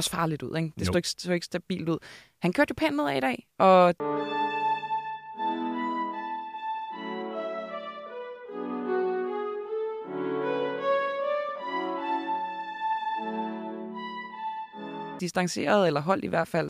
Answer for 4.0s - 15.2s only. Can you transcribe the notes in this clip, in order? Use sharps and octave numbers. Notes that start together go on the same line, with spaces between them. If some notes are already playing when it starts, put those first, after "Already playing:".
Already playing: D3 G#3 D4
A5
G#3 B3 E4 A5
B5
A5
A5
F#3 A3 C#4 E4 B5
E5
D5
B4
F#3 B3 D4 G#4
F#4
G#4
A4
D3 F#3 C#4 E4
B4
C#5
D5
F#3 C#4 E4 B5
A5
A5
F#3 A3 E4
B5
A5
E3 G#3 C#4 A5